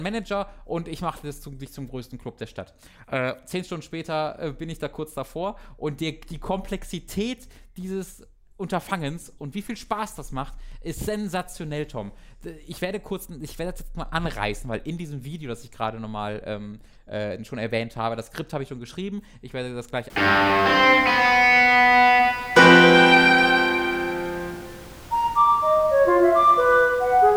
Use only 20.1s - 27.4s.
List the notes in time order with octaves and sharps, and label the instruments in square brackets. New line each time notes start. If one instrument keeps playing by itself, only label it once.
[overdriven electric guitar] G2
C4
B3
[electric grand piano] F3 C4 [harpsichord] G#3 F#4 G4 [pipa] B4 [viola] G5
[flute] A#5
D6
D#5
C#5
F4
E5
D6
B4
F#5
G#4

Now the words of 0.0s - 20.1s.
Manager und ich mache das zum, dich zum größten Club der Stadt. Äh, zehn Stunden später äh, bin ich da kurz davor und die, die Komplexität dieses Unterfangens und wie viel Spaß das macht, ist sensationell, Tom. Ich werde kurz, ich werde das jetzt mal anreißen, weil in diesem Video, das ich gerade nochmal ähm, äh, schon erwähnt habe, das Skript habe ich schon geschrieben, ich werde das gleich